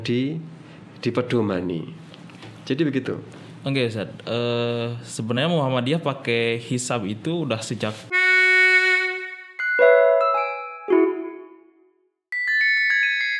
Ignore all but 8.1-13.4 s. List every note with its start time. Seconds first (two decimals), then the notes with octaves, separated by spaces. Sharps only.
8.13 F#4
9.59 F#6 C7
9.79 B4 C#5 E5
10.21 E6
10.34 G#5 D7
10.88 E4 F#4 G#4
12.32 B6
12.48 A6
12.61 C#7
12.77 B6
12.90 G#6
13.03 D#7
13.21 C7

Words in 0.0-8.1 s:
di dipedomani. Jadi begitu. Oke Ustaz, Eh, sebenarnya Muhammadiyah pakai hisab itu udah sejak